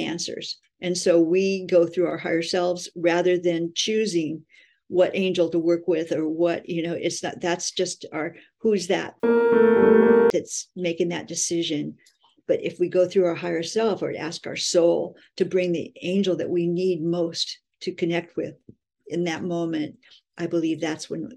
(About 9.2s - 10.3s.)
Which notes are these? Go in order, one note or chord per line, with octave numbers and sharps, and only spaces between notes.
A#3
A3
G3
A3
A#3